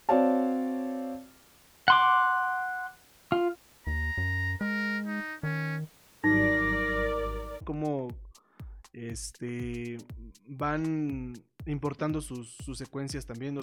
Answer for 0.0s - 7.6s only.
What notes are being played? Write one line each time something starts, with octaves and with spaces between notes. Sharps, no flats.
C4 F#4 C#5 D5 F5 A5
F#5 C6 D6
F4
D#2 A#5
F#2
G#3 A#4
D#4
D#3 C#4
G#1 F#3 G3 D#4 A#4 D5 A#6